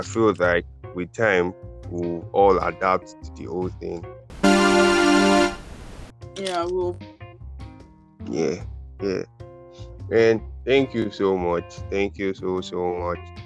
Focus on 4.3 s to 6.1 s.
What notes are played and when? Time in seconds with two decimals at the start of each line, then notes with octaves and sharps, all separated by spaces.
4.43 G3 D4 F4 F6